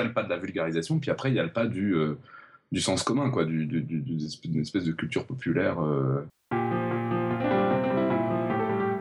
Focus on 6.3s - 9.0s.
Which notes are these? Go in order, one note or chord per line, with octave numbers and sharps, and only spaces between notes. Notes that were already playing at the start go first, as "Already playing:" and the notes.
A#2 G4
F3
A#2
F3
A#2 F4
C4
D4
G3
C4
C3 C4
C4
G3
E4
A#2 E4
F3
A2 G4
A4
G3
G4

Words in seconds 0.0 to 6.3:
le pas de la vulgarisation, puis après il y a le pas du euh, du sens commun quoi, du, d'une espèce de culture populaire.